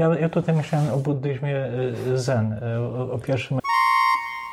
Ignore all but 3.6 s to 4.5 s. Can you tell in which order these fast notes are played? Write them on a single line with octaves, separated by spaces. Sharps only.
C#6 A#5 C6